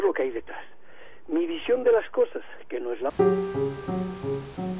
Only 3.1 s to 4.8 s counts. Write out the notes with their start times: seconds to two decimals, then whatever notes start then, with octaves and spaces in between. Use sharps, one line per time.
3.19 F#3 G4
3.54 C#3
3.88 F#3
4.23 C#3
4.58 F#3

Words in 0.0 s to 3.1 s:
lo que hay detrás. Mi visión de las cosas, que no es la